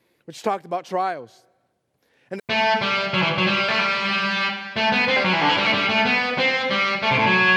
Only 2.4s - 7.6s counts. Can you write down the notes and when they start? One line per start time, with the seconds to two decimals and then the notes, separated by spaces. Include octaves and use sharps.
2.50 A3
2.82 G3
3.14 F#3
3.22 E3
3.38 F#3
3.47 G3
3.68 A3
3.79 G3
4.76 A3
4.92 B3
5.08 C4
5.16 G3
5.24 F#3
5.33 E3
5.41 D3
5.49 E3
5.57 G3
5.65 A3
5.73 G3
5.89 A3
6.06 B3
6.38 C4
6.70 G3
7.03 A3
7.11 C3
7.19 A2
7.27 F#3